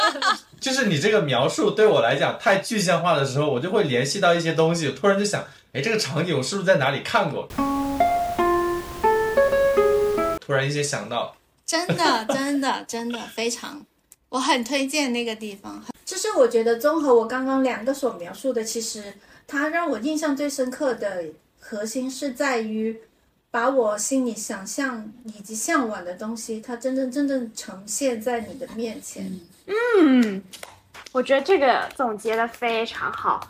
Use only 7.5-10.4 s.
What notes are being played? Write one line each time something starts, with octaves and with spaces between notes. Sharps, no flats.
C#4
F5
F4
A4
C#5
C#5
G#4
E4